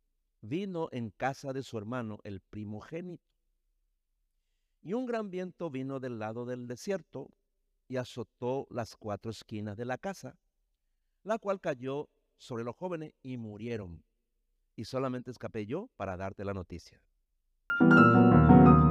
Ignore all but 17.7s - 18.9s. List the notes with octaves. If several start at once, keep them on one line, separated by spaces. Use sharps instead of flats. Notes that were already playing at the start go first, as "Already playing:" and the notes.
Already playing: F6
E3 G3 B3
F6
A#2 E6
F#3 B3
D#2
C#3 F#3 B3
D#2 D#6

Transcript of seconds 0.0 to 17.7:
vino en casa de su hermano, el primogénito. Y un gran viento vino del lado del desierto y azotó las cuatro esquinas de la casa, la cual cayó sobre los jóvenes y murieron. Y solamente escapé yo para darte la noticia.